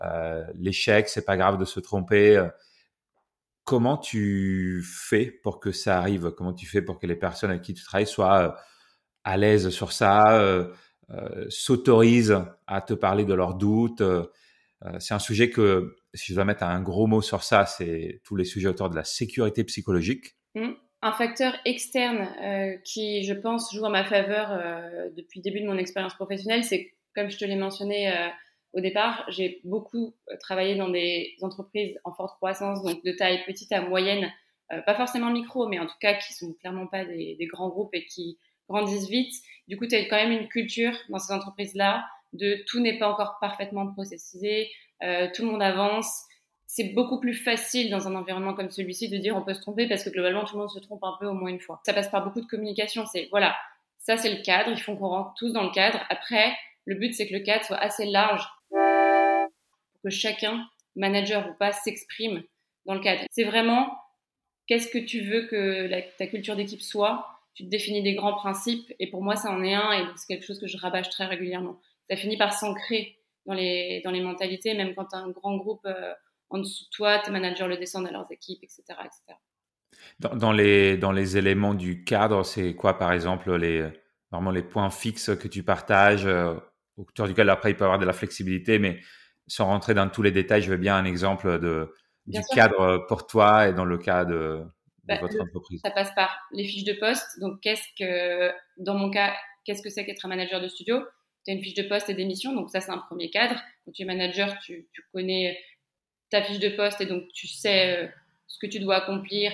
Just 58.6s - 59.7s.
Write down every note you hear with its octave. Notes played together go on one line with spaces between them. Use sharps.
E4 G4 D5 G5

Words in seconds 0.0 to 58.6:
l'échec. C'est pas grave de se tromper comment tu fais pour que ça arrive? Comment tu fais pour que les personnes avec qui tu travailles soient à l'aise sur ça, s'autorisent à te parler de leurs doutes? C'est un sujet que, si je dois mettre un gros mot sur ça, c'est tous les sujets autour de la sécurité psychologique. Mmh un facteur externe euh, qui, je pense, joue en ma faveur euh, depuis le début de mon expérience professionnelle, c'est, comme je te l'ai mentionné euh, au départ, j'ai beaucoup travaillé dans des entreprises en forte croissance, donc de taille petite à moyenne, pas forcément micro, mais en tout cas qui sont clairement pas des, des grands groupes et qui grandissent vite. Du coup, tu as quand même une culture dans ces entreprises-là de tout n'est pas encore parfaitement processisé, tout le monde avance c'est beaucoup plus facile dans un environnement comme celui-ci de dire on peut se tromper parce que globalement tout le monde se trompe un peu au moins une fois. Ça passe par beaucoup de communication. C'est voilà, ça c'est le cadre. Il faut qu'on rentre tous dans le cadre. Après, le but c'est que le cadre soit assez large